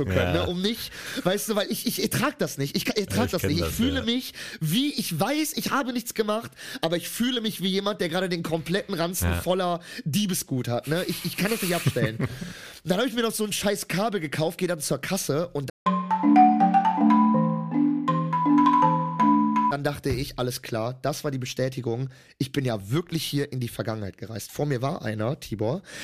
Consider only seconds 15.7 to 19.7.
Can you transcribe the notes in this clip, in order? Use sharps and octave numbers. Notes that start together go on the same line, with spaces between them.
F#3 C6
A5
A3 D4
F#5
F#3 G5
G5
A5
A3 D4
B5
E3
B3 D4
E3 C6
B5
B3 D4
B5
C6
B5
E3 A5
A3 D4 B5
B5